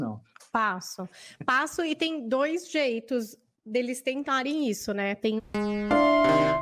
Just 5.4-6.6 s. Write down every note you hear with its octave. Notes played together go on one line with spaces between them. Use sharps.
G#3
D4 E4 D5 F5 C6
C3 D#3